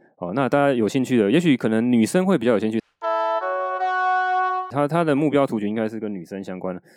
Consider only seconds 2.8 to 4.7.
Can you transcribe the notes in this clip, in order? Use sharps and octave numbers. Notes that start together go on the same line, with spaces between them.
E4 A4 E5
F#4 C#5
F#4 F#5